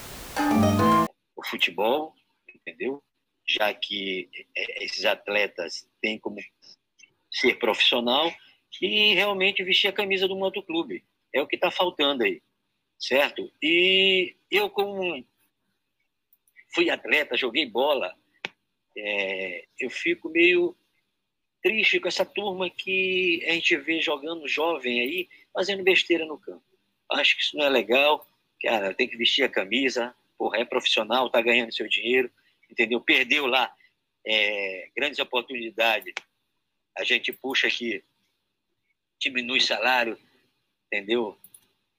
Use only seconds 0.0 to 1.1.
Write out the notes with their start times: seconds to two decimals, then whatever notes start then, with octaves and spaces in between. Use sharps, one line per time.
0.36 C4 D4 G#4
0.51 G2 A3 G4
0.63 D#5
0.79 E3 B3 C6
0.91 A#3